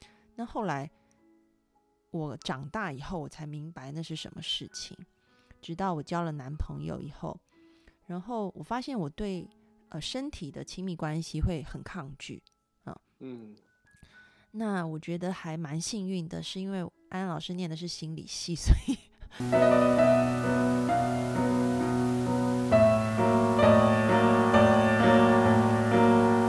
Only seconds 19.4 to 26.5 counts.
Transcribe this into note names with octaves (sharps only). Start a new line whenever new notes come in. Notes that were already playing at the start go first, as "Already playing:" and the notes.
Already playing: B2
F#3 B3 E5
D#5
D5
D#5
B2 E5
F#3 B3
B2 F5
F#3 B3
B2
F#3 B3
A2 E5
F#3 A#3
D5
A2 D#5
F#3 A#3
A2 D5
F#3 A#3
A2
F#3 A#3